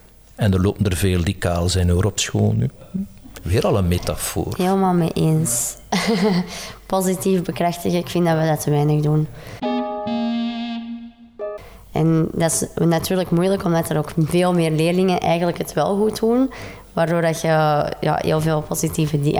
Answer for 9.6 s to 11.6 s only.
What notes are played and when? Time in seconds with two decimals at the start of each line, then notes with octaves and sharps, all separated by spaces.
9.62 B3 G#4 D#5 G#5
10.07 A#3
11.39 G#4 D#5